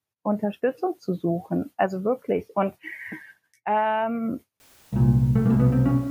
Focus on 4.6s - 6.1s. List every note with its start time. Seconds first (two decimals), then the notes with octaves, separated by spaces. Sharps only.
4.93 C2 A#2
5.35 A3
5.45 C2 A#3
5.50 B2
5.60 B3
5.72 C4
5.86 C#4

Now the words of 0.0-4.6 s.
Unterstützung zu suchen. Also wirklich. Und ähm,